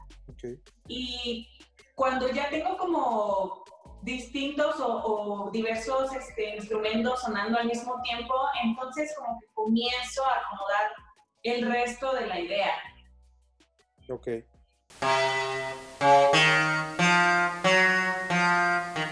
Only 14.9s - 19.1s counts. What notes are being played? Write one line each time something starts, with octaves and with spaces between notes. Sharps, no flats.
C3
C#3
D#3
F3
F#3
F3
D#3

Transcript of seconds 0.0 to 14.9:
Okay. Y cuando ya tengo como distintos o, diversos este, instrumentos sonando al mismo tiempo, entonces como que comienzo a acomodar el resto de la idea. Ok.